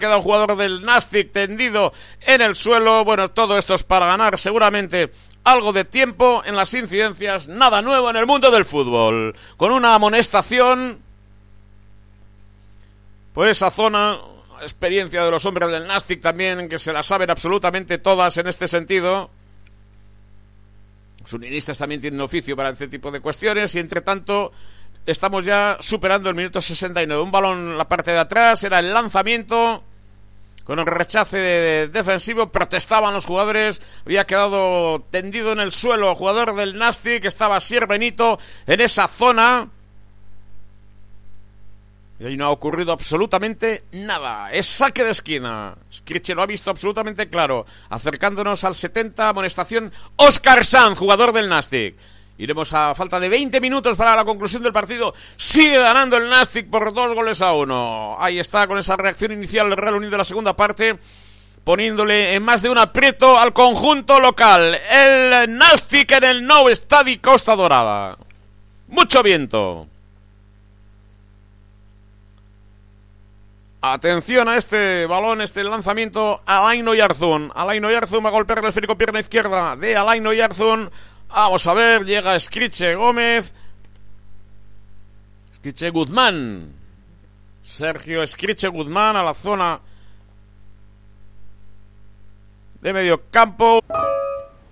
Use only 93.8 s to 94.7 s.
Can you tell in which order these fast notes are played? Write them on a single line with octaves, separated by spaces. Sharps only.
E5 D#6 D6 C#5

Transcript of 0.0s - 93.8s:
Queda un jugador del Nastic tendido en el suelo. Bueno, todo esto es para ganar seguramente algo de tiempo en las incidencias. Nada nuevo en el mundo del fútbol. Con una amonestación por esa zona. Experiencia de los hombres del Nastic también, que se la saben absolutamente todas en este sentido. Los unionistas también tienen oficio para este tipo de cuestiones y entre tanto Estamos ya superando el minuto 69. Un balón en la parte de atrás, era el lanzamiento. Con el rechace defensivo protestaban los jugadores. Había quedado tendido en el suelo el jugador del Nastic. Estaba Sier Benito en esa zona. Y ahí no ha ocurrido absolutamente nada. Es saque de esquina. Skriche lo ha visto absolutamente claro. Acercándonos al 70, amonestación. Oscar Sanz, jugador del Nastic. Iremos a falta de 20 minutos para la conclusión del partido. Sigue ganando el Nastic por dos goles a uno. Ahí está con esa reacción inicial el Real Unido de la segunda parte. Poniéndole en más de un aprieto al conjunto local. El Nastic en el Nou Stadi Costa Dorada. Mucho viento. Atención a este balón, este lanzamiento. Alain Oyarzún. Alain Oyarzún va a golpear el esférico pierna izquierda de Alain Oyarzún. Vamos a ver, llega Scriche Gómez. Scriche Guzmán. Sergio Scriche Guzmán a la zona de medio campo.